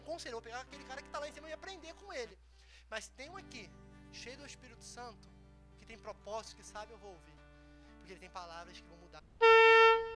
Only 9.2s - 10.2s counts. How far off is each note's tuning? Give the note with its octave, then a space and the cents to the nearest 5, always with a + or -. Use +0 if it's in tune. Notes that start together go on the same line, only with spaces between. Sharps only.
A4 +45